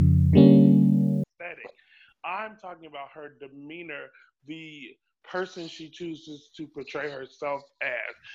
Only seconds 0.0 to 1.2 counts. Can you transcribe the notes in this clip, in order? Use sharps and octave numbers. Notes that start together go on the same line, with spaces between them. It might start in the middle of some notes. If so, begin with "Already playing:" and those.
Already playing: F2 C#3 F3
D3 G3 A#3 C#4